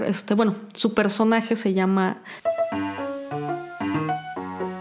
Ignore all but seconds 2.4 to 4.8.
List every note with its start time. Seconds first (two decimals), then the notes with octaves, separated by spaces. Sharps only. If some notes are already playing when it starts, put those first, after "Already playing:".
2.45 E5
2.58 E5
2.72 G2
2.98 C#4
3.31 D3
3.48 F4
3.81 G2
3.94 D#3
4.09 F#5
4.36 F#2
4.60 F#3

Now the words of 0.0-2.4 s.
Este, bueno, su personaje se llama